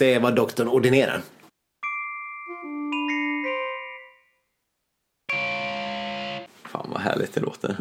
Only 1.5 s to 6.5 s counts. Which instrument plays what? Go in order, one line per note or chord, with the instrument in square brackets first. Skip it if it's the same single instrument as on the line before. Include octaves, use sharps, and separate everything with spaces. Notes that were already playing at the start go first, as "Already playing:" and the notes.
[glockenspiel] D6 C7 D7
[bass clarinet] F4
D4
[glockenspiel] B5 D#7 F7
A#6 C7 C#7
[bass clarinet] C5 [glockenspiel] B6 D7 F7
[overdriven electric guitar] F4 C#5 [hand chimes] D7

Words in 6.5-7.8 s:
Fan vad härligt det låter.